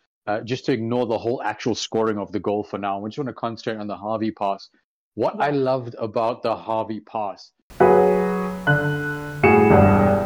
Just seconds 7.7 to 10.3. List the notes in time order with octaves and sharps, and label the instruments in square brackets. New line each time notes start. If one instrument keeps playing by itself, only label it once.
[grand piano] F#3 F#4 G#4 B4
D3 F#6
A2 G3 F#4 G#4 C#7 E7
E1 G2 G3 F#5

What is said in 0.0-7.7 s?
uh, just to ignore the whole actual scoring of the goal for now. We just want to concentrate on the Harvey pass. What yeah. I loved about the Harvey pass